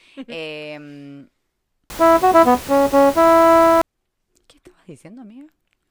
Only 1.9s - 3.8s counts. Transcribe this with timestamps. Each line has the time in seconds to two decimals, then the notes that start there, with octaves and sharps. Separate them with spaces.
2.00 E4
2.23 F#4
2.34 E4
2.46 B3
2.69 C#4
2.93 C#4
3.16 E4